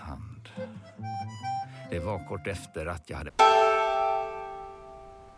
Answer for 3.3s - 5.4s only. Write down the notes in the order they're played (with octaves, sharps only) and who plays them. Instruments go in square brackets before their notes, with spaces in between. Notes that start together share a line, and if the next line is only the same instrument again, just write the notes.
[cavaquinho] G4 A4 E5 G5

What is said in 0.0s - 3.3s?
hand. Det var kort efter att jag hade